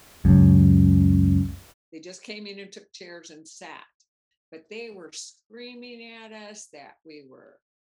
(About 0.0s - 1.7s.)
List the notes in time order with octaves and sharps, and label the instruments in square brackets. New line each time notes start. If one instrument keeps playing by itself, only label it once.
[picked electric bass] C#2 F#2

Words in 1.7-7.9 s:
They just came in and took chairs and sat, but they were screaming at us that we were